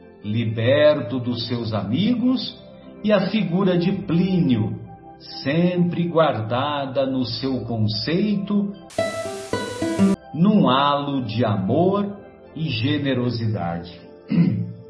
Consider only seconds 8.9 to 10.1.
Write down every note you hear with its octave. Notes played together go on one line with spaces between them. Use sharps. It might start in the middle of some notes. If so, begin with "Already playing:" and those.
E5
G4
B4
E4
G3